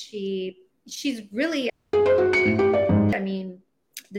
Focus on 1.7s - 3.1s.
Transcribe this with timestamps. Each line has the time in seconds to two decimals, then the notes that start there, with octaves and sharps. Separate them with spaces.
1.93 G#4
2.06 C5
2.18 F#4
2.33 C#7
2.45 A2
2.59 G4
2.73 D5
2.89 G#2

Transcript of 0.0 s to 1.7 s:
she, she's really,